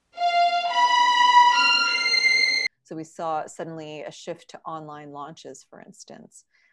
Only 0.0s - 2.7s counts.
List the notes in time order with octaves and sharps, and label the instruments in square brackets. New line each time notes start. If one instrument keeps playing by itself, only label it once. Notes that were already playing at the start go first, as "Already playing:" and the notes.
[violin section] F5
B5
F6
C7